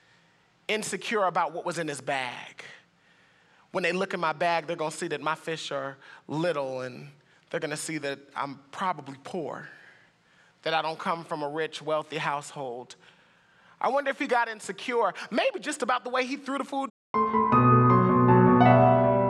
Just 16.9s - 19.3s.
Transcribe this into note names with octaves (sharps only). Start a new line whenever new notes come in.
A3 C6
A3 B5
B2 D#6
A3
F#3 C6
B2
F#3 A5
B2
F#5
G3 E5
G3
G3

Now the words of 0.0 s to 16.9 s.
Insecure about what was in his bag. When they look in my bag, they're gonna see that my fish are little and they're going to see that I'm probably poor, that I don't come from a rich, wealthy household. I wonder if he got insecure, maybe just about the way he threw the food